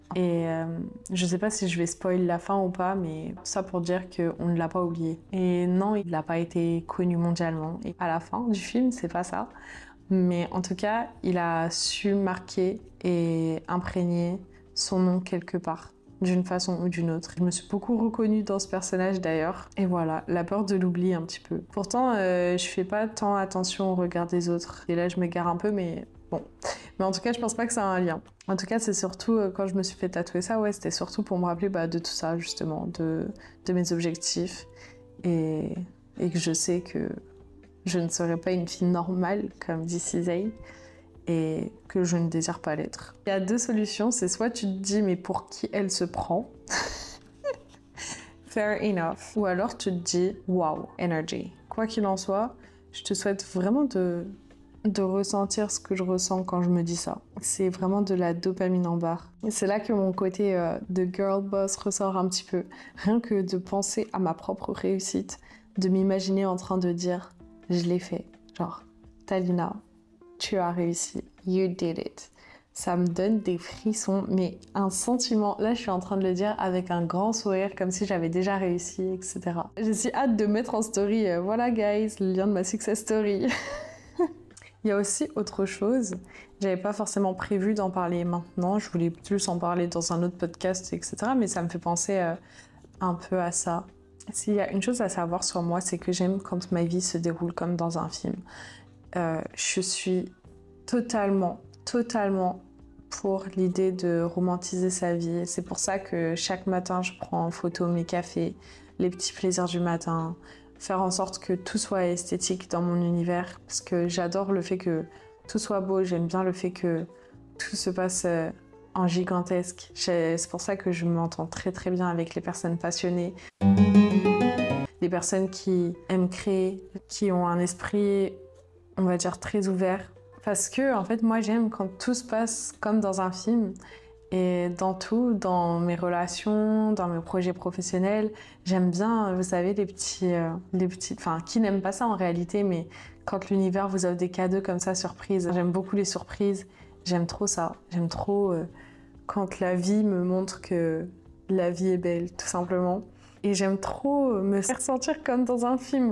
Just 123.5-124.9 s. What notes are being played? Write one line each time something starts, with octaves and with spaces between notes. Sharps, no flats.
G2
G#3
G#3
F#3
G#4
B3
D#5
C#3